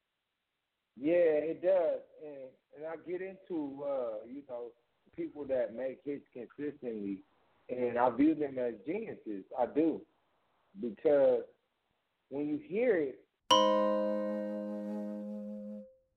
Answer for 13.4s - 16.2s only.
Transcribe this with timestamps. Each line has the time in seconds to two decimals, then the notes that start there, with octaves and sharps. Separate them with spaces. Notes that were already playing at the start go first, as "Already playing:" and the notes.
13.51 G#3 D#4 C5 B5 C6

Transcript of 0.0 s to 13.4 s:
Yeah, it does, and and I get into uh, you know people that make hits consistently, and I view them as geniuses. I do, because when you hear it,